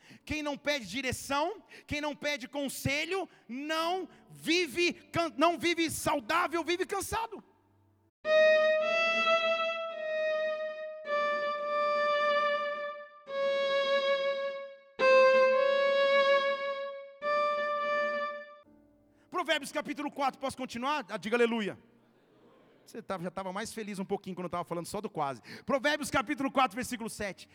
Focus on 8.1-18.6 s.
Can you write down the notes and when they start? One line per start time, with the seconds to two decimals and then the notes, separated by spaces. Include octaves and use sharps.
8.27 D#5
8.84 E5
9.95 D#5
11.07 D5
11.63 D5
13.31 C#5
15.00 C5
15.55 C#5
17.24 D5
17.79 D5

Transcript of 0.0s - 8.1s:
quem não pede direção, quem não pede conselho, não vive, não vive saudável, vive cansado.